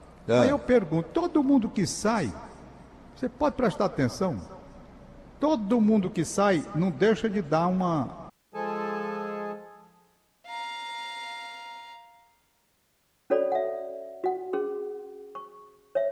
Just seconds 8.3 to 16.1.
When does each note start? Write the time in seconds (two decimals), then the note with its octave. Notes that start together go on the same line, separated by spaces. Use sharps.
8.54 F3 G#3 G#4 A4 G#5 A5
10.47 F5 A#5
13.30 C#4 F#4 A4 C#5 D5 B5
13.52 E5 F#5
14.24 F#4 F#5
14.53 C#4 G#4 C6
15.35 C#6
15.95 C#5 E5